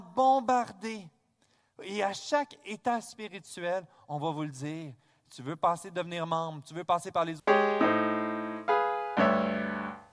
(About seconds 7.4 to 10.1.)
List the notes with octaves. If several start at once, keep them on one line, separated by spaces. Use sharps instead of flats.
G#3 G4 G#4 C#5
A2 D#4 C5
G#4 B4 F5
D2 G2 C#5 E5